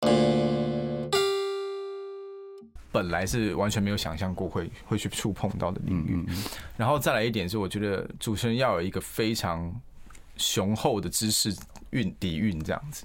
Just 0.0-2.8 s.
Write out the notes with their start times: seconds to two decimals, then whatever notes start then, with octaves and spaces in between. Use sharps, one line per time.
0.03 D2 A#2
1.13 G4 F5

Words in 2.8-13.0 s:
本来是完全没有想象过会会去触碰到的领域，然后再来一点是，我觉得主持人要有一个非常雄厚的知识蕴底蕴这样子。